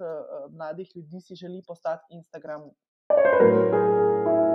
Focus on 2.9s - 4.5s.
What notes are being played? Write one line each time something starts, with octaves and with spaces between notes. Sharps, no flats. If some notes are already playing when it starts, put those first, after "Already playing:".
D5
C#5
C5
B4
A2 F#3 A#4
G#4
E4